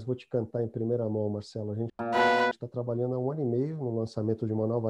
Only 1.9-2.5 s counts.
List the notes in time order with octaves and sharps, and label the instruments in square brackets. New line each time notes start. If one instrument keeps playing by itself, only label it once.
[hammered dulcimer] A#2
[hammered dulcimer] B2 [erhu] B4